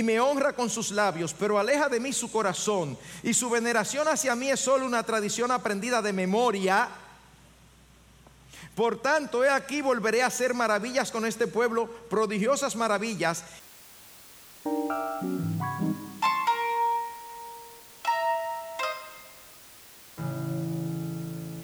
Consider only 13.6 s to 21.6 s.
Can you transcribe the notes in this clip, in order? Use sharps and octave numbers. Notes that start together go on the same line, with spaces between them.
D4 D#4 A#4 D5 G5 A#5
E5 G5 D6 E6 F6
F#3 B3 C#4 F#4
G#2 E3
C#3 F#5 B5 C#6 G#6
E3 G3 G#3 C4 D#4
A5 C6 C#6
A#4
E5 A#5
C5 D#5
A1 C#3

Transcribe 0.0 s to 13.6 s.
me honra con sus labios, pero aleja de mí su corazón, y su veneración hacia mí es solo una tradición aprendida de memoria, por tanto, he aquí volveré a hacer maravillas con este pueblo, prodigiosas maravillas,